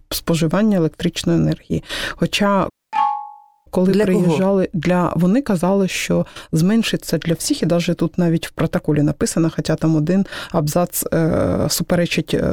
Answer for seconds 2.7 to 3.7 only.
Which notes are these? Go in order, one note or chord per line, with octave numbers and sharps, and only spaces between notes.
G#5 A5 C#6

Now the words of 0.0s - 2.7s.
споживання електричної енергії. Хоча,